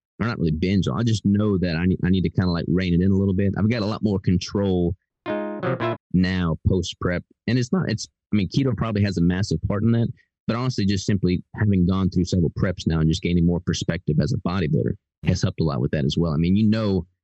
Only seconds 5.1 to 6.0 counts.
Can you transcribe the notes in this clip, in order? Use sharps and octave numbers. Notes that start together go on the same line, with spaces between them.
G#3 D#4 F4
C3 F3 F#3
A#2 E4 F4 E5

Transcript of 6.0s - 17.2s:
now post prep. And it's not, it's, I mean, keto probably has a massive part in that, but honestly, just simply having gone through several preps now and just gaining more perspective as a bodybuilder has helped a lot with that as well. I mean, you know